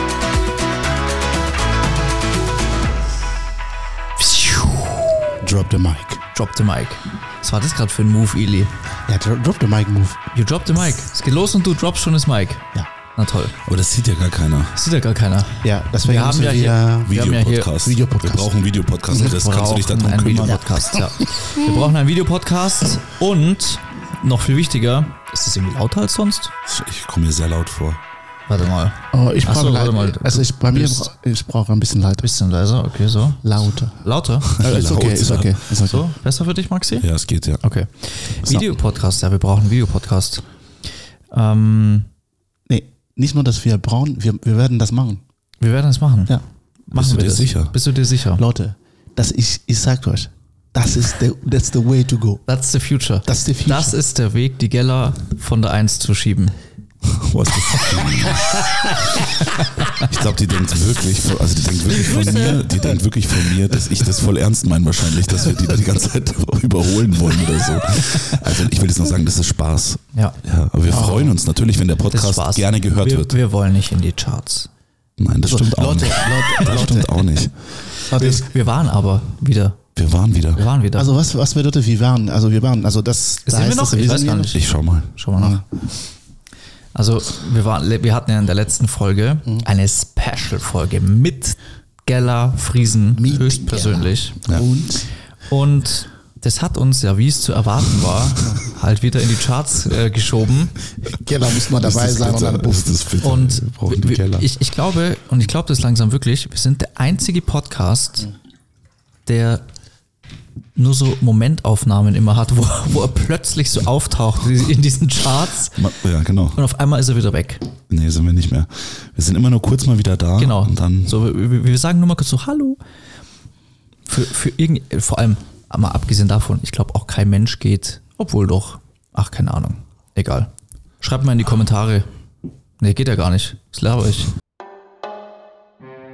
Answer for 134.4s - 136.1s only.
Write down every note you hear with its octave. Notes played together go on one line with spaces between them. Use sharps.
G3
G#3 D5
C3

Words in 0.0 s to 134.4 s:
Drop the mic. Drop the mic. Was war das gerade für ein Move, Eli? Ja, dro drop the mic move. You drop the mic. Es geht los und du droppst schon das Mic. Ja. Na toll. Aber das sieht ja gar keiner. Das sieht ja gar keiner. Ja, deswegen Wir haben ja wir, hier- ja Videopodcast. Videopodcast. Wir brauchen einen Videopodcast. Wir Chris, kannst du dich brauchen darum einen kümmern? Videopodcast, ja. Wir brauchen einen Videopodcast und noch viel wichtiger, ist das irgendwie lauter als sonst? Ich komme mir sehr laut vor. Warte mal. Oh, ich Ach so, brauche warte mal. Also ich, bei mir, ich brauche ein bisschen lauter. Bisschen leiser, okay, so. Lauter. Lauter? Äh, ist okay, ist okay. Ist okay. So, besser für dich, Maxi? Ja, es geht ja. Okay. Videopodcast, ja, wir brauchen einen Videopodcast. Ähm, Nee, nicht nur, dass wir brauchen, wir, wir werden das machen. wir werden das machen. Ja. Machen Bist du wir dir das. sicher? Bist du dir sicher? Leute, das ich, ich sag euch, das ist the, that's the way to go. That's the future. That's the future. Das ist der Weg, die Geller von der 1 zu schieben. Was das ich glaube, die denkt wirklich, von- also die denkt wirklich von mir, die denkt wirklich von mir, dass ich das voll ernst meine wahrscheinlich, dass wir die da die ganze Zeit überholen wollen oder so. Also ich will jetzt noch sagen, das ist Spaß. Ja. Ja, aber wir freuen uns natürlich, wenn der Podcast Spaß. gerne gehört wir, wird. Wir wollen nicht in die Charts. Nein, das stimmt auch Leute, nicht. Leute, Das stimmt auch nicht. Leute, Wir, wir waren aber wieder. Wir waren wieder. Wir waren wieder. also was, was bedeutet wir waren? Also wir waren, also das Sind da wir heißt noch? das, Ich weiß sind gar wir nicht. Ich schau mal. Schau mal nach. Also, wir, waren, wir hatten ja in der letzten Folge Mhm. eine Special-Folge mit Geller Friesen Mit höchstpersönlich. noch. Und Und das hat uns ja, wie es zu erwarten war, halt wieder in die Charts äh, geschoben. Keller muss mal dabei sein und bitter? dann Ist das bitter? Und wir ich, ich glaube, und ich glaube das langsam wirklich, wir sind der einzige Podcast, der nur so Momentaufnahmen immer hat, wo, wo er plötzlich so auftaucht in diesen Charts ja, genau. und auf einmal ist er wieder weg. Nee, sind wir nicht mehr. Wir sind immer nur kurz mal wieder da. Genau. Und dann so, wir, wir sagen nur mal kurz so Hallo. Für, für irgend, vor allem, mal abgesehen davon, ich glaube auch kein Mensch geht, obwohl doch, ach, keine Ahnung. Egal. Schreibt mal in die Kommentare. Nee, geht ja gar nicht. Das laber ich.